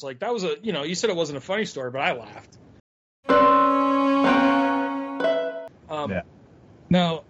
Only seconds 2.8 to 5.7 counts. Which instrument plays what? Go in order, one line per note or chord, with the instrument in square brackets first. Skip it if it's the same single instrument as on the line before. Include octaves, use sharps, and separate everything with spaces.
[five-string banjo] C4 B4 D5 [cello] C#4 [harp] C6 E6
[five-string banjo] B3 C4 G5 [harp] F5 A#5 F#6
[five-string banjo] B4 E5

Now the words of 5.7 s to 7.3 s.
Um, Yeah. Now,